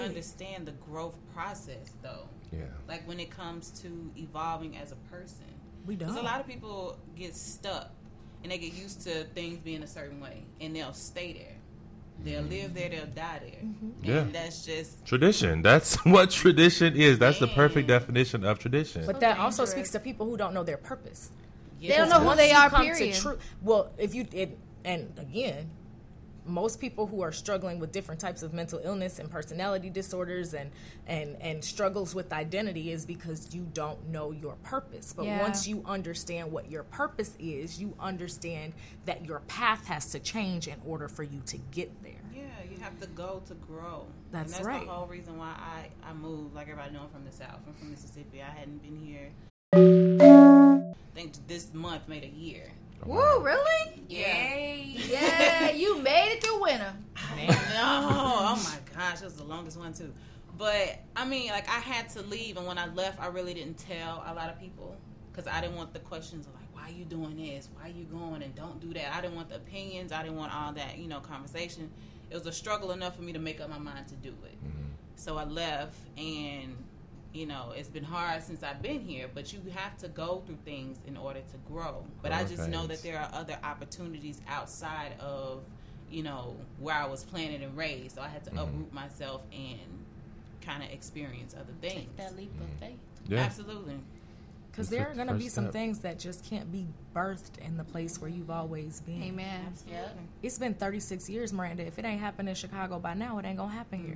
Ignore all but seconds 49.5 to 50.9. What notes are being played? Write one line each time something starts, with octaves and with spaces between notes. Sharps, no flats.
F3 F#4
C#4 D5 E5